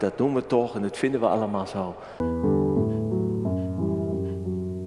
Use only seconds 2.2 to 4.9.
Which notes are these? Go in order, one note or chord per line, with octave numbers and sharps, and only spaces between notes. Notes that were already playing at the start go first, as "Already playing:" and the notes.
Already playing: E2 B4
D3 G3
A2
F#3
F#2
E3 G3
F#2 G4
F#3